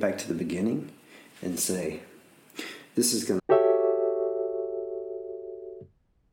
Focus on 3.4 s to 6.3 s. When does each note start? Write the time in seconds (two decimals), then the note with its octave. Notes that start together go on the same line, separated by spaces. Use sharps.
3.49 F#4 G4 A4 C#5 E5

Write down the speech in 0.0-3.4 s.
back to the beginning and say, this is going